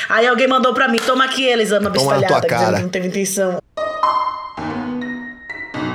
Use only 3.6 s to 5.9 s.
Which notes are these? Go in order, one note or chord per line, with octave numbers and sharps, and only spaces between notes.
D#5
C6
D#2
B3
A#6
B6
B1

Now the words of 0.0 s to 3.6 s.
Aí alguém mandou pra mim, toma aqui, Elisama, bistalhada, dizendo que não teve intenção.